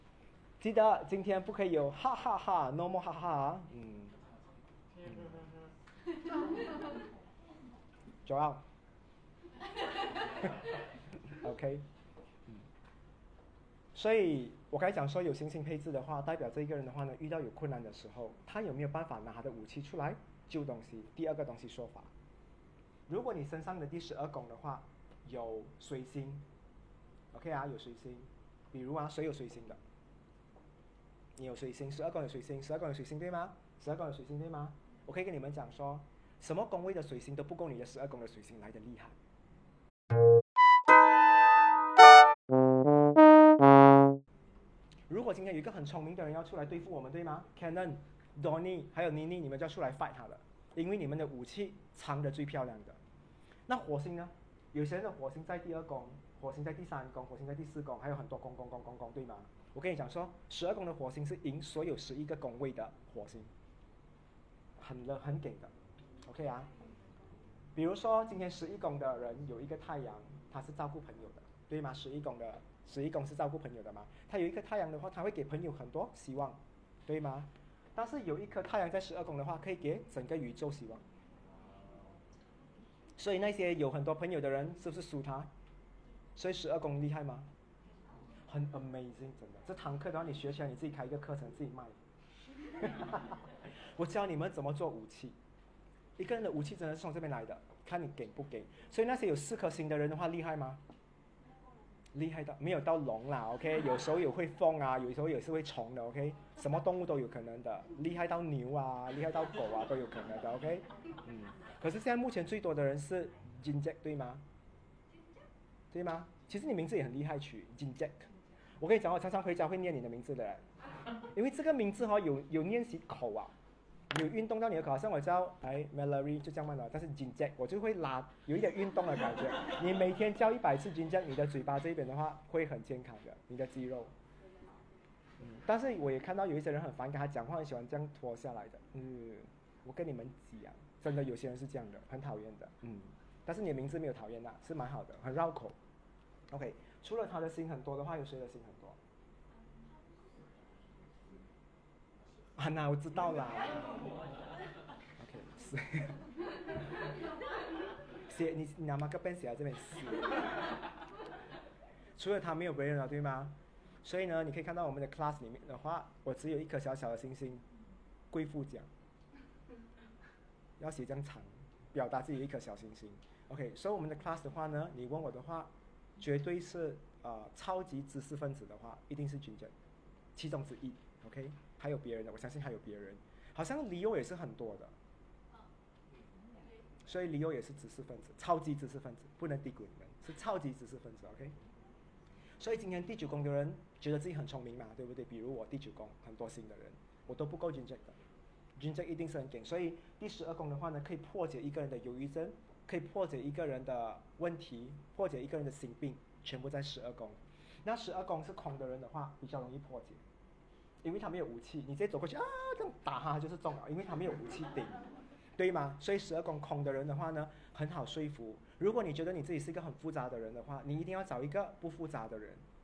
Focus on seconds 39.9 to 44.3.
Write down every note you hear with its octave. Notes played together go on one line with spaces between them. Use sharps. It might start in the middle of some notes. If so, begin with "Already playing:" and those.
A#2
B5
D#4 B4 A5
A4 D5 F#5
C3
D3
D#4
C#3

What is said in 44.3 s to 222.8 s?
如果今天有一个很聪明的人要出来对付我们，对吗？Canon。Donny 还有妮妮，你们就要出来 fight 他了，因为你们的武器藏的最漂亮的。那火星呢？有些人的火星在第二宫，火星在第三宫，火星在第四宫，还有很多宫宫宫宫宫，对吗？我跟你讲说，十二宫的火星是赢所有十一个宫位的火星，很了很给的，OK 啊？比如说今天十一宫的人有一个太阳，他是照顾朋友的，对吗？十一宫的十一宫是照顾朋友的嘛？他有一个太阳的话，他会给朋友很多希望，对吗？但是有一颗太阳在十二宫的话，可以给整个宇宙希望。所以那些有很多朋友的人，是不是输他？所以十二宫厉害吗？很 amazing，真的。这堂课的话，你学起来，你自己开一个课程自己卖。我教你们怎么做武器。一个人的武器真的是从这边来的，看你给不给。所以那些有四颗星的人的话，厉害吗？厉害到没有到龙啦，OK， 有时候有会凤啊，有时候也是会虫的，OK，什么动物都有可能的，厉害到牛啊，厉害到狗啊都有可能的，OK，嗯，可是现在目前最多的人是 Jin Jack 对吗？对吗？其实你名字也很厉害取 Jin Jack，我跟你讲，我常常回家会念你的名字的，因为这个名字哈有有念习口啊。有运动到你的口，像我叫哎 Mallory 就这样慢了，但是 Jinjack 我就会拉，有一点运动的感觉。你每天叫一百次 Jinjack，你的嘴巴这边的话会很健康的，你的肌肉。嗯，但是我也看到有一些人很反感，他讲话很喜欢这样拖下来的。嗯，我跟你们讲，真的有些人是这样的，很讨厌的。嗯，但是你的名字没有讨厌的，是蛮好的，很绕口。OK，除了他的心很多的话，有谁的心很多？啊，那我知道啦。OK，是。写你你拿马克笔写在这边是。除了他没有别人了，对吗？所以呢，你可以看到我们的 class 里面的话，我只有一颗小小的星星，贵妇奖。要写这样长，表达自己一颗小星星。OK，所以我们的 class 的话呢，你问我的话，绝对是呃超级知识分子的话，一定是军政，其中之一。OK，还有别人的，我相信还有别人，好像理由也是很多的。所以理由也是知识分子，超级知识分子，不能低估你们，是超级知识分子，OK。所以今天第九宫的人觉得自己很聪明嘛，对不对？比如我第九宫很多星的人，我都不够精准的，精准一定是很紧。所以第十二宫的话呢，可以破解一个人的忧郁症，可以破解一个人的问题，破解一个人的心病，全部在十二宫。那十二宫是空的人的话，比较容易破解，因为他没有武器，你直接走过去啊，这样打他就是中了，因为他没有武器顶。对吗？所以十二宫空的人的话呢，很好说服。如果你觉得你自己是一个很复杂的人的话，你一定要找一个不复杂的人，